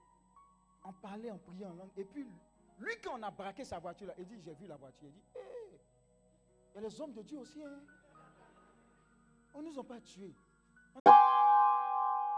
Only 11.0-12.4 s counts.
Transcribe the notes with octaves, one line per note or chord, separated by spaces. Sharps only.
G5 G#5 C6 D6